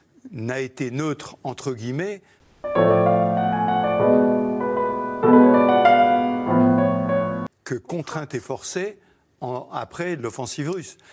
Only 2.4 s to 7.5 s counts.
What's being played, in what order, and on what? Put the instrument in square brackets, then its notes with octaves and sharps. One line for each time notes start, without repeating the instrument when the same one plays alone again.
[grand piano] D5
A2 F3 A3 C#5
D5
F5
F#5
G#5
F#5
D5
B2 G#3 B3
B4
B4
B2 G#3 B3 A4
B4
C#5
D5
F#5
F5
A2 F3 B3
C#5
C#5